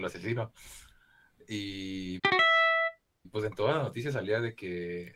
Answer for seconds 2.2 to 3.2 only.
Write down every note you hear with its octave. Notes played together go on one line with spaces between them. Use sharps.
G4
F#4
E5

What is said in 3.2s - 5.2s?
pues en toda la noticia salía de que